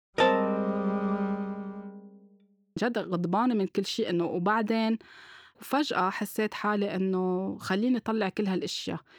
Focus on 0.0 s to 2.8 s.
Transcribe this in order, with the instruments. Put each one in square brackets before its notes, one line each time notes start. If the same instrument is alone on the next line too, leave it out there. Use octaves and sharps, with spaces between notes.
[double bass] G3 G#3 [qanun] C4 D#5 [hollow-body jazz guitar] A#4 A5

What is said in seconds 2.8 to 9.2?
جد غضبانة من كل شيء إنه وبعدين وفجأة حسيت حالي إنه خليني طلع كل هالأشياء.